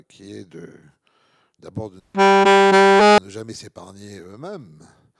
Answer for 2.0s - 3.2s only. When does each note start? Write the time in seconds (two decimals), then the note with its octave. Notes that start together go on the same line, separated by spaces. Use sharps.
2.17 G3
2.45 G3
2.72 G3
3.00 G#3